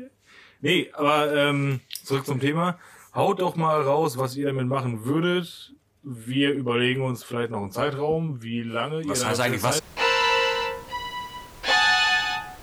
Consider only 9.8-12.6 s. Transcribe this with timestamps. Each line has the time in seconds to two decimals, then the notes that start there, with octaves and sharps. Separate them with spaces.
9.98 A#4 C5 A5 B5 E6 F#6
10.89 B5
11.66 F#5 G#5 A5 D#6 F#6 A6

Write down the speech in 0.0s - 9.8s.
Nee, aber ähm, zurück zum Thema. Haut doch mal raus, was ihr damit machen würdet. Wir überlegen uns vielleicht noch einen Zeitraum, wie lange Was ihr heißt dafür eigentlich, was